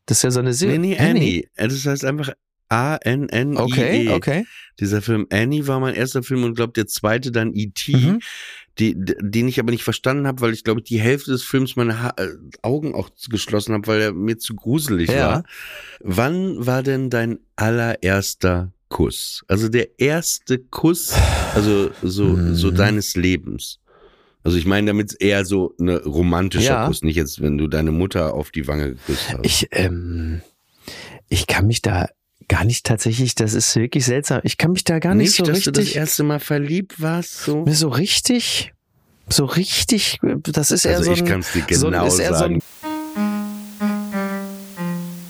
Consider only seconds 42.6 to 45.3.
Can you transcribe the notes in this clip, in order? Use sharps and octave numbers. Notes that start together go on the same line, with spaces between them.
D#4
G#3
G#3
G3
F3